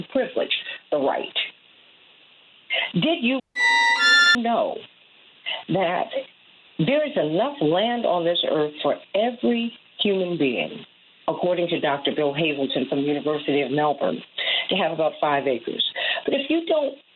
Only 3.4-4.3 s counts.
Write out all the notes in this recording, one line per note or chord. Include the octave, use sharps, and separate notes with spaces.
A#5 B6
F6 A6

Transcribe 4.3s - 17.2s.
know that there is enough land on this earth for every human being, according to Dr. Bill Hazleton from the University of Melbourne, to have about five acres. But if you don't